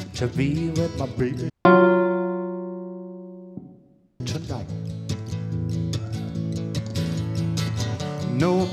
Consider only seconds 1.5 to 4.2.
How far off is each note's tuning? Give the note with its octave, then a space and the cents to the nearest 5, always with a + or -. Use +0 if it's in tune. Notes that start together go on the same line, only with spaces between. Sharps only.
F#3 +0 F4 +0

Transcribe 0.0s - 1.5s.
to be with my baby